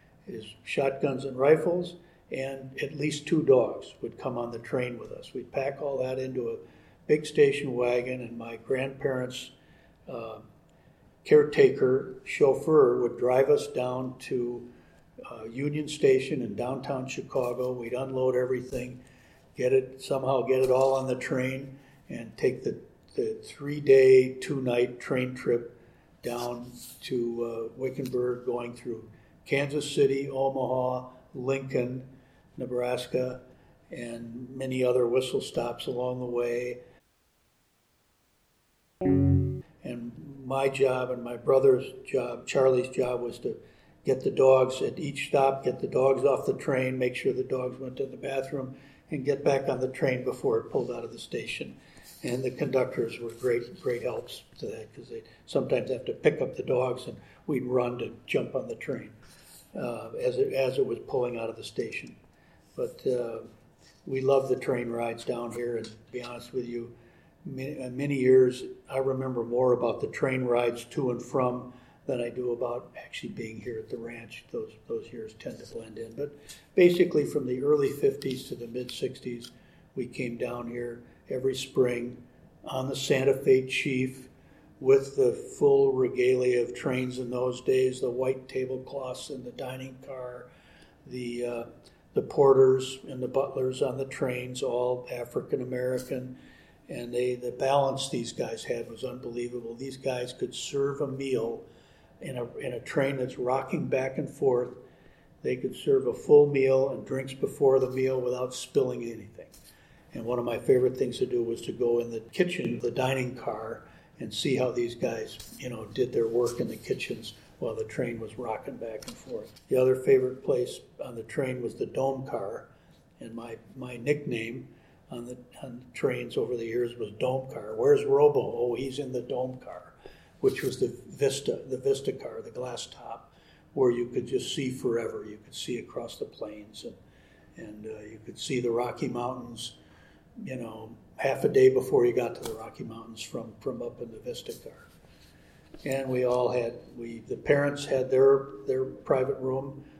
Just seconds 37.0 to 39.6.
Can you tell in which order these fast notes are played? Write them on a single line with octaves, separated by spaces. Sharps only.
F#3 C#3 F#2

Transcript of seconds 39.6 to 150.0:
And my job and my brother's job, Charlie's job, was to get the dogs at each stop, get the dogs off the train, make sure the dogs went to the bathroom, and get back on the train before it pulled out of the station. And the conductors were great, great helps to that because they sometimes have to pick up the dogs, and we'd run to jump on the train uh, as it as it was pulling out of the station. But uh, we love the train rides down here, and to be honest with you, many, uh, many years I remember more about the train rides to and from than I do about actually being here at the ranch. Those those years tend to blend in. But basically, from the early '50s to the mid '60s, we came down here every spring on the Santa Fe Chief with the full regalia of trains in those days: the white tablecloths in the dining car, the uh, the porters and the butlers on the trains, all African American. And they, the balance these guys had was unbelievable. These guys could serve a meal in a, in a train that's rocking back and forth. They could serve a full meal and drinks before the meal without spilling anything. And one of my favorite things to do was to go in the kitchen, the dining car, and see how these guys, you know, did their work in the kitchens while the train was rocking back and forth. The other favorite place on the train was the dome car, and my, my nickname on the, on the trains over the years was Dome Car. Where's Robo? Oh, he's in the Dome Car which was the Vista, the Vista car, the glass top, where you could just see forever. You could see across the plains and and uh, you could see the Rocky Mountains, you know, half a day before you got to the Rocky Mountains from from up in the Vista car. And we all had we the parents had their their private room